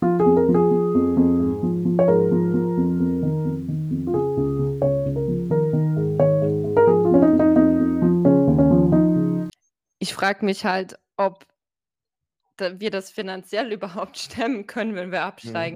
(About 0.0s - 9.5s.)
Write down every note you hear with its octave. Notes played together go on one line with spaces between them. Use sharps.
F3 F4
G#4
F2
A#4
F3
G#4
F3
F2
F2
G#2
F3
F3
C#5
G#2 A#4
F3
F3
F2
F2
D#3
F2
D#3
F2
F4
C#3 G#4
C#2
C#3
C#2 C#5
C#2
A#4
F3
D#3 A#4
D#3
G#2
D#3 C#5
G#2
G#2
A#4
F3 G#4
F4
F2 C#4
D#4
F2
D#4
F2 D#4
F2
F3
C#3 C#4
D#2
C#4
F3
F3 D#4
C#3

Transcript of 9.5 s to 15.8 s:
Ich frage mich halt, ob wir das finanziell überhaupt stemmen können, wenn wir absteigen.